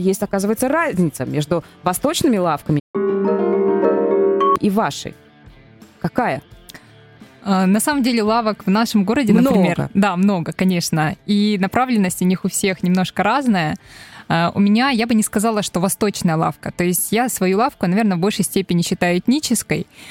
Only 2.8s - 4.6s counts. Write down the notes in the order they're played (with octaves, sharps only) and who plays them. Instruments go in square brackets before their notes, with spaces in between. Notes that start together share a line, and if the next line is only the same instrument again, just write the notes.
[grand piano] G#3 [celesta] G4
[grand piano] G3
[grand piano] G#3 [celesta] A#4 D#5 A#5
[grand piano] F4
[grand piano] F4 [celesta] G4
[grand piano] D#4
[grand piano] C#4 [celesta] A#4 D#5 A#5
[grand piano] F4
[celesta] G4
C#6